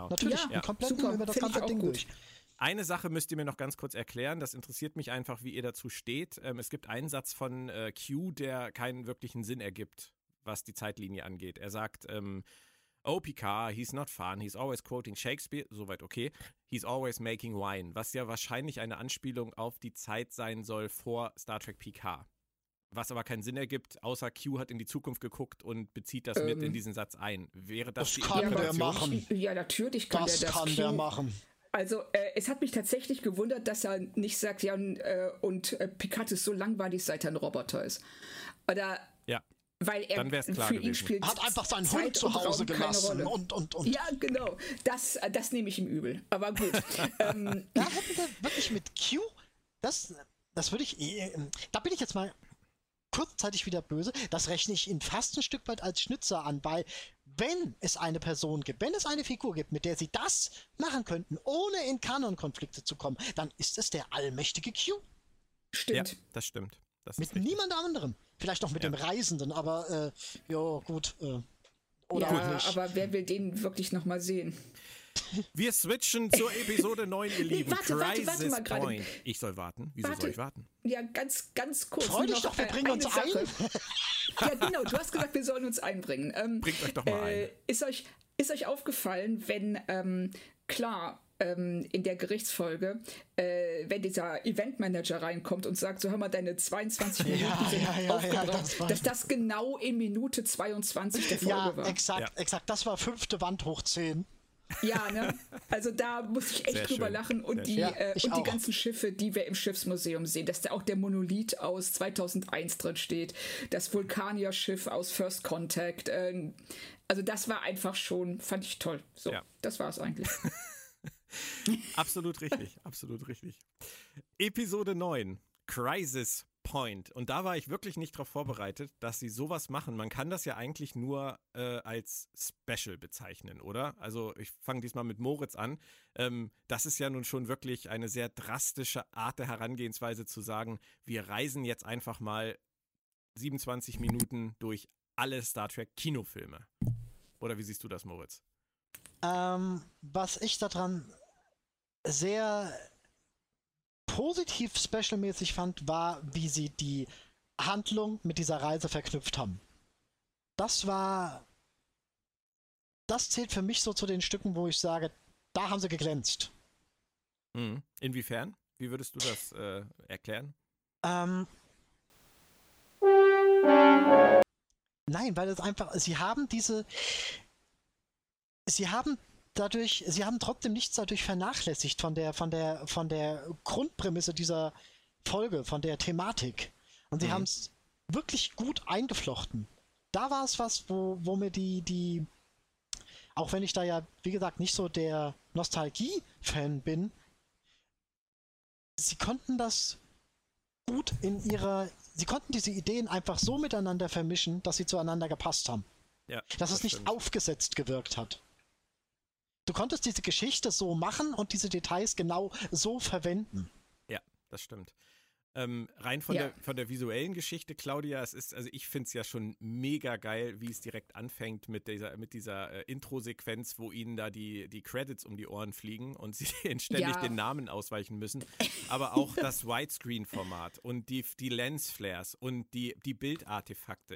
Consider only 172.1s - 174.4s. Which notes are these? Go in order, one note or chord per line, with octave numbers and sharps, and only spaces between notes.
G4
G3 C#4 D4
D2 G#2 C#5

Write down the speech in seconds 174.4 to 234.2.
nein, weil es einfach, sie haben diese, sie haben dadurch, sie haben trotzdem nichts dadurch vernachlässigt von der, von der, von der Grundprämisse dieser Folge, von der Thematik. Und sie mhm. haben es wirklich gut eingeflochten. Da war es was, wo, wo mir die, die, auch wenn ich da ja, wie gesagt, nicht so der Nostalgie-Fan bin, sie konnten das gut in ihrer, sie konnten diese Ideen einfach so miteinander vermischen, dass sie zueinander gepasst haben. Ja, dass das es nicht stimmt. aufgesetzt gewirkt hat. Du konntest diese Geschichte so machen und diese Details genau so verwenden. Ja, das stimmt. Ähm, rein von, ja. der, von der visuellen Geschichte, Claudia, es ist, also ich finde es ja schon mega geil, wie es direkt anfängt mit dieser, mit dieser äh, Intro-Sequenz, wo ihnen da die, die Credits um die Ohren fliegen und sie ständig ja. den Namen ausweichen müssen. Aber auch das Widescreen-Format und die, die Lens-Flares und die, die Bildartefakte.